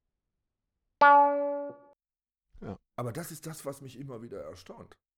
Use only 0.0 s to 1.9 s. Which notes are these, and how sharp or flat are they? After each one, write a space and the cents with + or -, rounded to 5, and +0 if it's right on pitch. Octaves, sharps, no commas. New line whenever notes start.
D4 -45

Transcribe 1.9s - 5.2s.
Ja. Aber das ist das, was mich immer wieder erstaunt.